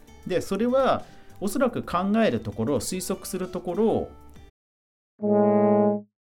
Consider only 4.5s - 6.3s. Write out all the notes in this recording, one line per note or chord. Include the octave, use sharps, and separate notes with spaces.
A2 G#3